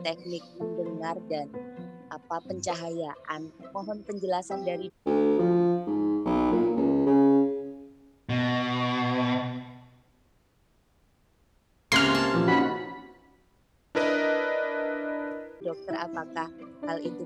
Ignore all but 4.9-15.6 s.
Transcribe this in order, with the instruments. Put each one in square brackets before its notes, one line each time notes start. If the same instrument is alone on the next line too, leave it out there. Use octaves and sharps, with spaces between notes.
[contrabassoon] D2
F3
G#2
B1
A#2
C#2
C#3
[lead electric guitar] B2
[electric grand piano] C#2 [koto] C3 A#3 C#4 [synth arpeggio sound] C6 F6
[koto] A5
[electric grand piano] A#2 E3 F3
[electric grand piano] C#4 D#4 [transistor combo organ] F#4 B5
[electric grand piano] D4 E4 A#4 B4 D#5